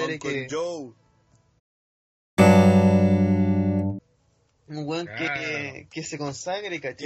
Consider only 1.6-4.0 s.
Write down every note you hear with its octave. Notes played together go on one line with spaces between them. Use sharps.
G2 F#3 D4